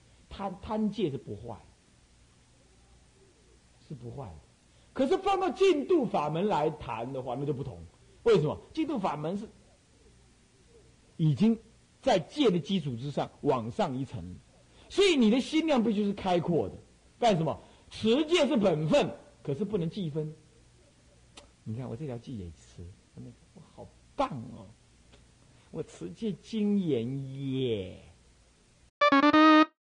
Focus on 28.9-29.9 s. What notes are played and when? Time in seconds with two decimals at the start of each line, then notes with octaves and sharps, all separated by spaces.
29.01 D5
29.12 C#4
29.23 D4
29.33 D#4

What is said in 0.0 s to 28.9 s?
贪贪戒是不坏，是不坏的。可是放到净度法门来谈的话，那就不同。为什么？净度法门是已经在戒的基础之上往上一层，所以你的心量必须是开阔的。干什么？持戒是本分，可是不能计分。你看我这条戒也持，我好棒哦。我持戒精严耶！